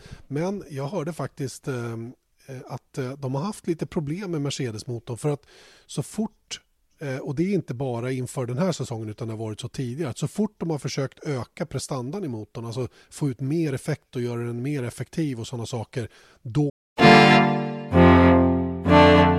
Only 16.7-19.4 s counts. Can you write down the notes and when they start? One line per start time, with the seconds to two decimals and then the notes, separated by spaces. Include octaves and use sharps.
16.98 D3 G3 A#3 F4 A4
17.92 F2 C3 F3
18.85 F2 D3 A3 D4